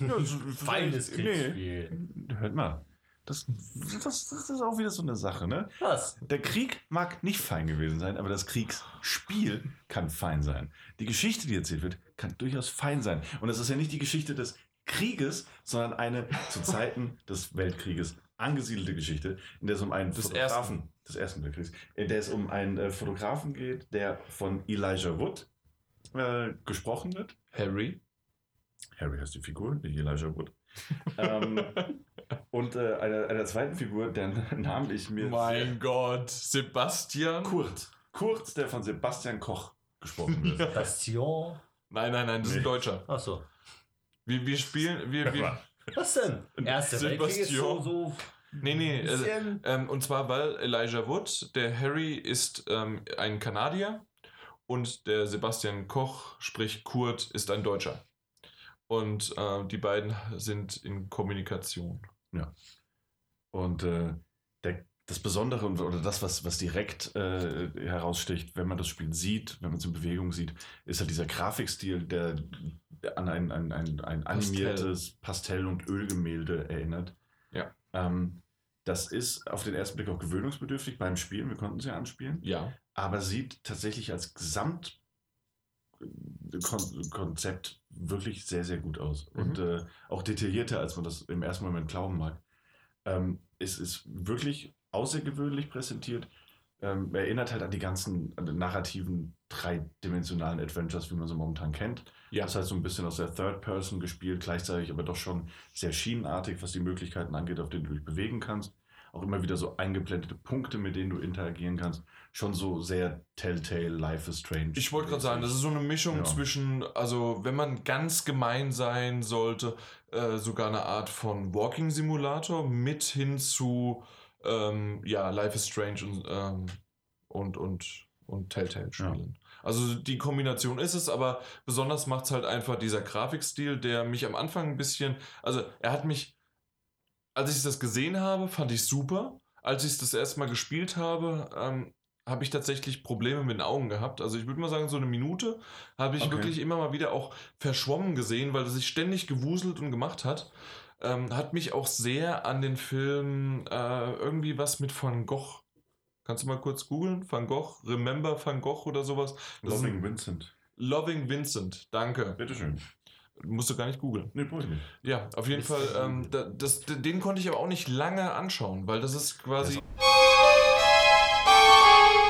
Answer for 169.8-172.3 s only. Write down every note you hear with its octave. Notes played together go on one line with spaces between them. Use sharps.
C5 G#5 C#6 D#6
D5
E5 G#5 C6
A4 G5 C#6 D6
G#4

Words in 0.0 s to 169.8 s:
Ja, Feines nee, Kriegsspiel. hört mal. Das, das, das ist auch wieder so eine Sache, ne? Was? Der Krieg mag nicht fein gewesen sein, aber das Kriegsspiel kann fein sein. Die Geschichte, die erzählt wird, kann durchaus fein sein. Und es ist ja nicht die Geschichte des Krieges, sondern eine zu Zeiten des Weltkrieges angesiedelte Geschichte, in der es um einen Des Fotografen des Ersten Weltkriegs, in der es um einen äh, Fotografen geht, der von Elijah Wood äh, gesprochen wird. Harry. Harry heißt die Figur, nicht Elijah Wood. ähm, und äh, einer, einer zweiten Figur, deren Namen ich mir Mein Gott. Sebastian. Kurt. Kurt, der von Sebastian Koch gesprochen wird. Bastion. Nein, nein, nein, das ist ein. Deutscher. Achso. Wir, wir spielen, wir, wir, Was denn? Erster Weltkrieg ist so, Sebastian. so nee, nee, ein also, bisschen Ähm, und zwar, weil Elijah Wood, der Harry ist ähm, ein Kanadier und der Sebastian Koch, sprich Kurt, ist ein Deutscher. Und äh, die beiden sind in Kommunikation. Und äh, das Besondere oder das, was, was direkt äh, heraussticht, wenn man das Spiel sieht, wenn man es in Bewegung sieht, ist halt dieser Grafikstil, der an ein, ein, ein, ein Pastell. animiertes Pastell- und Ölgemälde erinnert. Ja. Ähm, das ist auf den ersten Blick auch gewöhnungsbedürftig beim Spielen. Wir konnten es ja anspielen. Ja. aber sieht tatsächlich als Gesamt Kon Konzept wirklich sehr, sehr gut aus. Mhm. Und äh, auch detaillierter, als man das im ersten Moment glauben mag. Ähm, es ist wirklich außergewöhnlich präsentiert. Ähm, erinnert halt an die ganzen an narrativen, dreidimensionalen Adventures, wie man sie momentan kennt. Ja. Das heißt, so ein bisschen aus der Third Person gespielt, gleichzeitig aber doch schon sehr schienenartig, was die Möglichkeiten angeht, auf denen du dich bewegen kannst. Auch immer wieder so eingeblendete Punkte, mit denen du interagieren kannst. Schon so sehr Telltale, Life is Strange. Ich wollte gerade sagen, das ist so eine Mischung Ja. zwischen, also wenn man ganz gemein sein sollte, äh, sogar eine Art von Walking Simulator mit hin zu, ähm, ja, Life is Strange und, ähm, und, und, und Telltale spielen. Also die Kombination ist es, aber besonders macht es halt einfach dieser Grafikstil, der mich am Anfang ein bisschen, also er hat mich, als ich das gesehen habe, fand ich super. Als ich es das erste Mal gespielt habe, ähm, habe ich tatsächlich Probleme mit den Augen gehabt. Also ich würde mal sagen, so eine Minute habe ich Okay. wirklich immer mal wieder auch verschwommen gesehen, weil es sich ständig gewuselt und gemacht hat. Ähm, hat mich auch sehr an den Film äh, irgendwie was mit Van Gogh. Kannst du mal kurz googeln? Van Gogh, Remember Van Gogh oder sowas? Das Loving Vincent. Loving Vincent, danke. Bitteschön. Musst du gar nicht googeln. Nee, brauch ich nicht. Ja, auf jeden. Fall. Ähm, da, das, den konnte ich aber auch nicht lange anschauen, weil das ist quasi